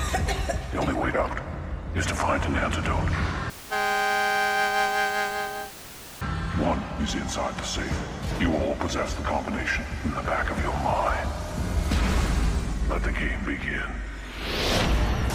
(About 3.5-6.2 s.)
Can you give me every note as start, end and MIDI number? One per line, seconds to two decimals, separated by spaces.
3.73 5.65 56
3.73 5.65 79